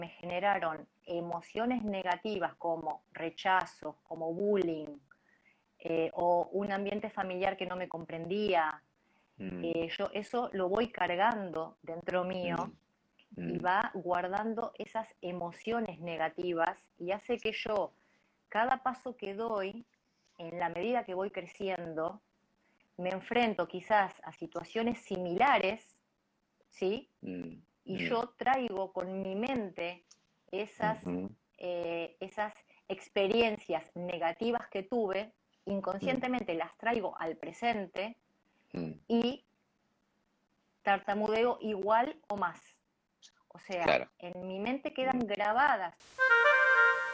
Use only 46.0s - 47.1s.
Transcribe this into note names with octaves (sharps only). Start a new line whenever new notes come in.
C5
A#4
D5
C5
C5
A#4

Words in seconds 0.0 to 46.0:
me generaron emociones negativas como rechazo, como bullying, eh, o un ambiente familiar que no me comprendía, mm. eh, yo eso lo voy cargando dentro mío mm. y mm. va guardando esas emociones negativas y hace que yo, cada paso que doy, en la medida que voy creciendo, me enfrento quizás a situaciones similares, ¿sí? Y yo traigo con mi mente esas, eh, esas experiencias negativas que tuve, inconscientemente las traigo al presente y tartamudeo igual o más. O sea, en mi mente quedan grabadas